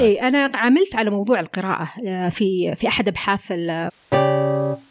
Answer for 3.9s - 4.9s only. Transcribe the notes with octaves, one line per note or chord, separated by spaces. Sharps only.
C#3 G4 D5